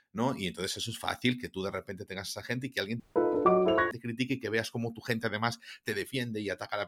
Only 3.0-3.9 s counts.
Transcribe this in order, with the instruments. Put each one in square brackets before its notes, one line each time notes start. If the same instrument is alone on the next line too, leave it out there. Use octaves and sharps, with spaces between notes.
[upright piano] D#4 F4 A4 B4
D4 A4 B4
F#3 D#5 F#5 D6
E4 A4 C5 F7
C#6 F#6 G#6 A#6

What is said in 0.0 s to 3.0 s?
¿No? Y entonces eso es fácil que tú de repente tengas esa gente y que alguien